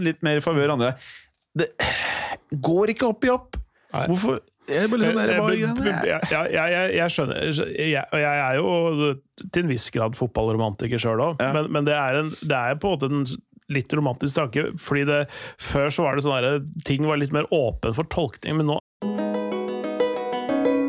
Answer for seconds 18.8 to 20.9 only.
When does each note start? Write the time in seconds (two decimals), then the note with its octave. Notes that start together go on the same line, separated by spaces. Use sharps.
19.02 G#3 B3
19.18 D#4
19.34 B4
19.52 F#4
19.68 B3
19.84 D#4
20.00 B4
20.16 F#4
20.32 B3
20.49 C#4 D#4
20.65 C#4 B4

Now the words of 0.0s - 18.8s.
han litt mer i favør andre. Det går ikke opp i opp. Hvorfor? Jeg sånn der, Eh, er eh, jeg, jeg, jeg, skjønner og jeg er jo til en viss grad fotballromantiker sjøl òg, Ja. men, men det, er en, det er på en måte en litt romantisk tanke. fordi det, Før så var det sånn der, ting var litt mer åpen for tolkning, men nå